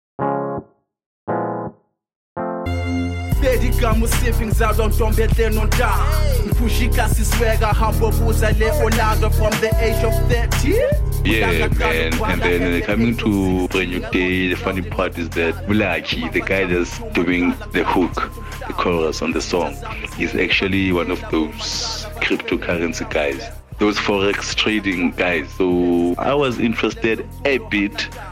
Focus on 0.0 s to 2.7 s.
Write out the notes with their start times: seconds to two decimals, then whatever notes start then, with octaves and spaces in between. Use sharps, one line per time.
0.19 C#3 F3 G#3 C#4
1.28 A#2 F3 G#3 B3 E4
2.37 F3 A3 C4